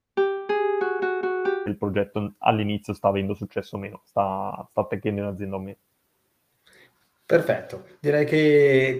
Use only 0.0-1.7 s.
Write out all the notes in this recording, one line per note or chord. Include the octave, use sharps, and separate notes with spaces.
G4
G#4
F#4
F#4
F#4
G4